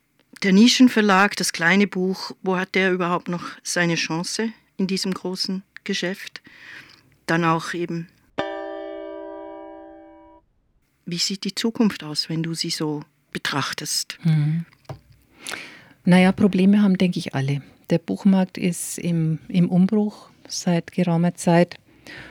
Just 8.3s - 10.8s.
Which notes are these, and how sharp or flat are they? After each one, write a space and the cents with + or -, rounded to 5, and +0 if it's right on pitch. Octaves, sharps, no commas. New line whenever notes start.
E4 -35 G4 +0 D5 +10